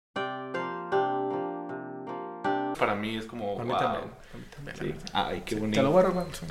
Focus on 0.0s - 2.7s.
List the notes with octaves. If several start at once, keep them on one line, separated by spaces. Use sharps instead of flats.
C3 D5 G5
F3 A#3 C5 F5
C3 D4 G4
F3 A#3
C3
F3 A#3
C3 D4 G4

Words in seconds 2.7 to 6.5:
para mí es como, Para mí wow. también. para mí también, Sí. Ay, qué Te lo bonito. voy a robar. sí.